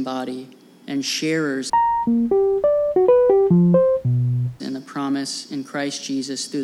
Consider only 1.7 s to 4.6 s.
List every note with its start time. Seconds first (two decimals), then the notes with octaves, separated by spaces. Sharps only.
1.73 A#5
2.07 A#3
2.31 G4
2.64 D5
2.96 F#4
3.08 B4
3.30 G4
3.51 F3
3.74 C5
4.05 B2